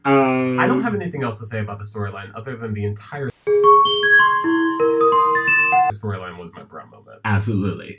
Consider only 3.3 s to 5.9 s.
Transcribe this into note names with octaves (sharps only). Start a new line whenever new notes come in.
G#4
C#6
G7
G#6
C6
E4
A#4
D#6
C6
A6
E7
F#5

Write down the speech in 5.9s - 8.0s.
storyline was my bro moment. Absolutely.